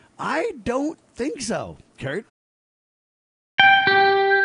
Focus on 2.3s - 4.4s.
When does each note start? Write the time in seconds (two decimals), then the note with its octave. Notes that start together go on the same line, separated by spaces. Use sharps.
3.60 G5
3.87 G4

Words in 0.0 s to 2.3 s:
I don't think so, Kurt.